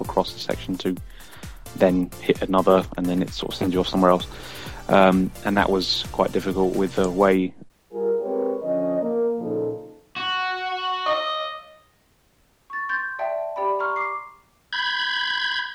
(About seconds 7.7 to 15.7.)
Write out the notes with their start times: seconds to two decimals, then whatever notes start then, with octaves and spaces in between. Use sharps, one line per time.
7.92 G3 F4 G#4 A#4
8.20 G#3 C4 G4 A#4 B4 C#5
8.62 D3 F3 C#4 D#5
9.01 A#3 A#4
9.39 A#2 C#3 F3 D#4 A4
10.16 F#4
11.06 D#5
12.70 C#6 A6
12.89 C6 G6 A6
13.19 D5 E5 G5 A5
13.56 G4 D5 G5 B5
13.79 A#5 C6 C#6 F6
13.96 D6 C7
14.73 B5 G6 G#6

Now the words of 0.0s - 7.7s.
across the section to then hit another, and then it sort of sends you off somewhere else. Um, and that was quite difficult with the way